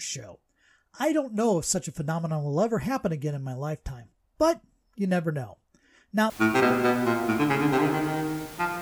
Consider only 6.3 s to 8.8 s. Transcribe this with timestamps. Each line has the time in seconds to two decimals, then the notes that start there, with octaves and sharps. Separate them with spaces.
6.40 A2
6.54 C3
6.62 B2
6.84 B2
7.06 A#2
7.28 A2
7.39 D3
7.50 C#3
7.61 D3
7.72 C3
7.78 D3
7.82 D#3
7.94 D#3
8.05 D#3
8.59 F3